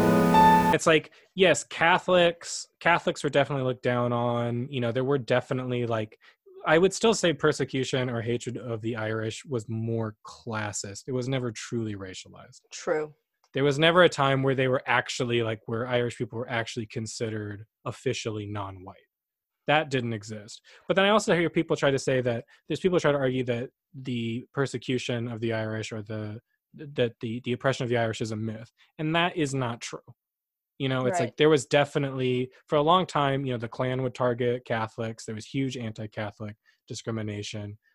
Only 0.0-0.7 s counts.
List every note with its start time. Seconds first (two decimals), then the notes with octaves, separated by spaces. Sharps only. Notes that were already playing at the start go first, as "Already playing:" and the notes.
Already playing: A2 F3 G#3 B3
0.34 A5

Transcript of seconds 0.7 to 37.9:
it's like yes, Catholics Catholics were definitely looked down on. You know, there were definitely like I would still say persecution or hatred of the Irish was more classist. It was never truly racialized. True. There was never a time where they were actually like where Irish people were actually considered officially non-white that didn't exist. But then I also hear people try to say that there's people try to argue that the persecution of the Irish or the that the the oppression of the Irish is a myth, and that is not true. You know, it's right. like there was definitely for a long time. You know, the Klan would target Catholics. There was huge anti-Catholic discrimination.